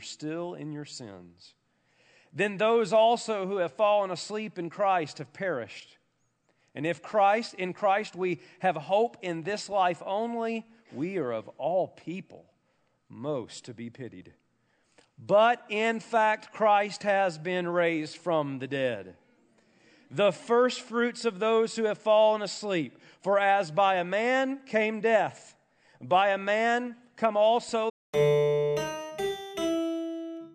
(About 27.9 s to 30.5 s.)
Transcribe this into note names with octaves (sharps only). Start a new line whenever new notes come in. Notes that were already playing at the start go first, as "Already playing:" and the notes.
D3
D#4
G4
E4